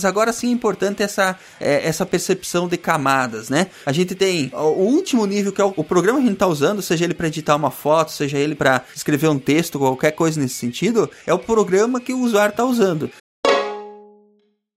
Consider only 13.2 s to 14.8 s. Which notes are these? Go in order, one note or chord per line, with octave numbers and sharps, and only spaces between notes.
G#3 C#5